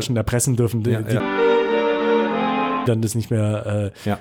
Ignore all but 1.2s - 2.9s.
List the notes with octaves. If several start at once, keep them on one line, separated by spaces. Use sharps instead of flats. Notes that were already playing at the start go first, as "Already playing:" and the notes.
Already playing: G3 B3 D4
A#4
F#3 A3 D4 A#4
A#4
D3 F3 A3 C4 G#4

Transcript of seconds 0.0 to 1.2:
Menschen erpressen dürfen, die, Ja, die ja.